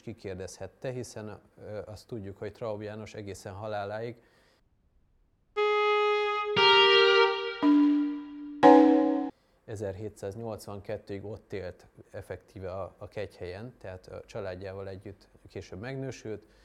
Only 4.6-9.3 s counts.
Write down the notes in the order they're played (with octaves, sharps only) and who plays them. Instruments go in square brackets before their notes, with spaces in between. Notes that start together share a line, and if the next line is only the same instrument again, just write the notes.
[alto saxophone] G#4
[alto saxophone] G4 [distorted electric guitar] A#4
[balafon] D4
C#4 D#4 B4 C#5 F#5 G#5